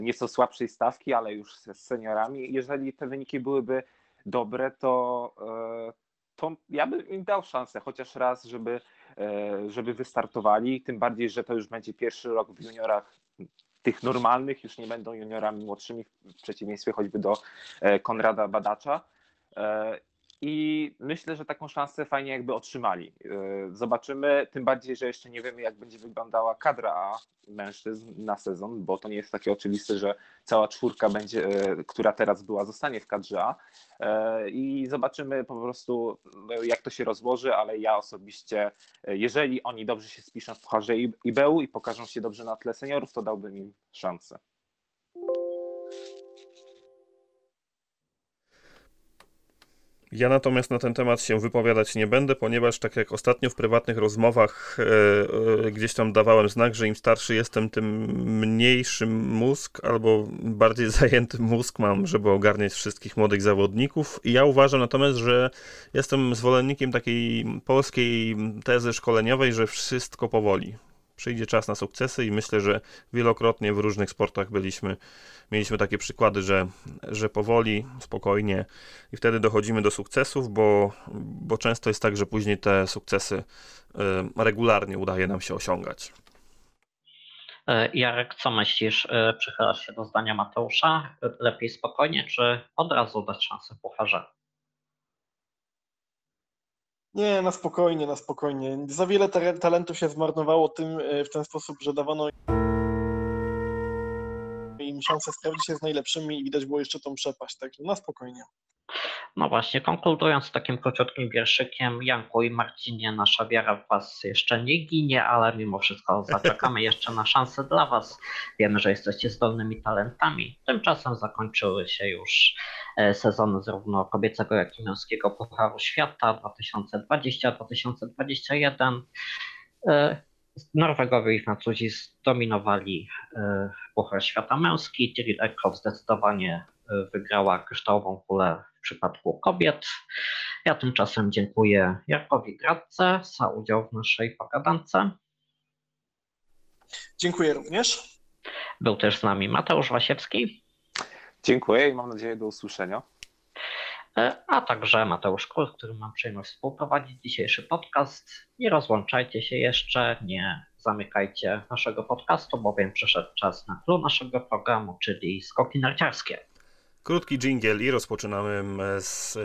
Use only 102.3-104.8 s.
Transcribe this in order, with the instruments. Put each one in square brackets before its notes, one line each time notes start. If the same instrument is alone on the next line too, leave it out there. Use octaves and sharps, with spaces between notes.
[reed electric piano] C#2 [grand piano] A2 [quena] A#4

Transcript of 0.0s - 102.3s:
nieco słabszej stawki, ale już z seniorami. Jeżeli te wyniki byłyby dobre, to, e, to ja bym im dał szansę chociaż raz, żeby, e, żeby wystartowali. Tym bardziej, że to już będzie pierwszy rok w juniorach tych normalnych, już nie będą juniorami młodszymi, w przeciwieństwie choćby do Konrada Badacza. I myślę, że taką szansę fajnie jakby otrzymali. E, zobaczymy, tym bardziej, że jeszcze nie wiemy, jak będzie wyglądała kadra A mężczyzn na sezon, bo to nie jest takie oczywiste, że cała czwórka będzie, e, która teraz była, zostanie w kadrze A. E, I zobaczymy po prostu, jak to się rozłoży, ale ja osobiście, jeżeli oni dobrze się spiszą w Pucharze IBU i pokażą się dobrze na tle seniorów, to dałbym im szansę. Ja natomiast na ten temat się wypowiadać nie będę, ponieważ tak jak ostatnio w prywatnych rozmowach e, e, gdzieś tam dawałem znak, że im starszy jestem, tym mniejszy mózg albo bardziej zajęty mózg mam, żeby ogarniać wszystkich młodych zawodników. I ja uważam natomiast, że jestem zwolennikiem takiej polskiej tezy szkoleniowej, że wszystko powoli przyjdzie czas na sukcesy i myślę, że wielokrotnie w różnych sportach byliśmy, mieliśmy takie przykłady, że, że powoli, spokojnie i wtedy dochodzimy do sukcesów, bo, bo często jest tak, że później te sukcesy y, regularnie udaje nam się osiągać. E, Jarek, co myślisz? E, przychylasz się do zdania Mateusza? Lepiej spokojnie, czy od razu dać szansę pucharze? Nie, na spokojnie, na spokojnie. Za wiele talentu się zmarnowało tym e, w ten sposób, że dawano